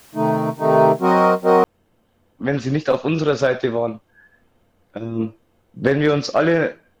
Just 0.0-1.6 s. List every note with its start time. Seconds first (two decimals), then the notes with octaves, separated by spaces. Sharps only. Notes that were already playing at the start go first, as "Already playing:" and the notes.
0.15 C3 D#3 A3 D#4
0.58 C3 D#3 A3 D#4
1.00 F#3 C4 F#4 A#4 D#5
1.43 F#3 C4 F#4 A#4 D#5